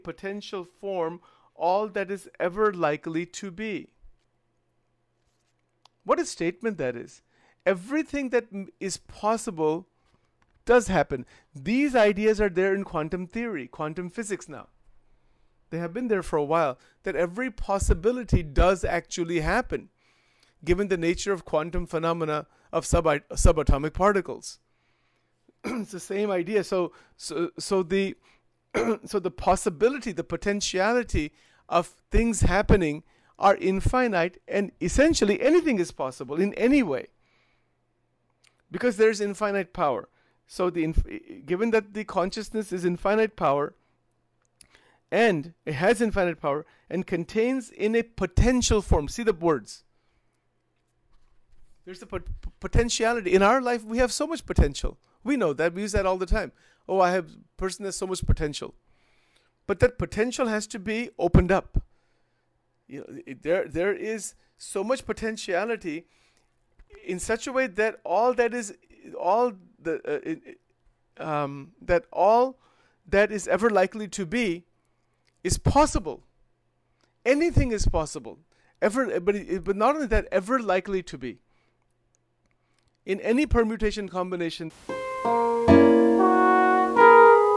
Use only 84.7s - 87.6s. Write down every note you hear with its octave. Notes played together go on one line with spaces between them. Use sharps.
C5
A#3
A#3 C#4 E4 D5 A#5
F#4
G#4 A#4 B4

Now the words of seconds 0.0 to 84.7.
potential form all that is ever likely to be. What a statement that is. Everything that is possible does happen. These ideas are there in quantum theory, quantum physics now. They have been there for a while. That every possibility does actually happen, given the nature of quantum phenomena of sub- subatomic particles. it's the same idea. So, so, so the so the possibility, the potentiality of things happening are infinite and essentially anything is possible in any way because there's infinite power so the inf- given that the consciousness is infinite power and it has infinite power and contains in a potential form. See the words. There's the pot- potentiality. In our life we have so much potential. We know that. We use that all the time. Oh i have person has so much potential. But that potential has to be opened up. You know, it, there there is so much potentiality in such a way that all that is all the uh, it, um, that all that is ever likely to be is possible. Anything is possible. Ever, but but not only that, ever likely to be. In any permutation combination,